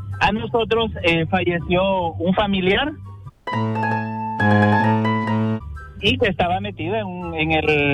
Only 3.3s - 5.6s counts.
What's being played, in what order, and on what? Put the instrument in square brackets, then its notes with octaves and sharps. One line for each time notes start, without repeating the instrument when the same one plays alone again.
[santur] B5
[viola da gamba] A2 [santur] A#5
[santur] A5
G#5
A5
[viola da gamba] G#2 [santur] G#5
[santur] G#5
G#5
A5
[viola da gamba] A2 [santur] A#5
[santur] B5
[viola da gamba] A2 [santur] A#5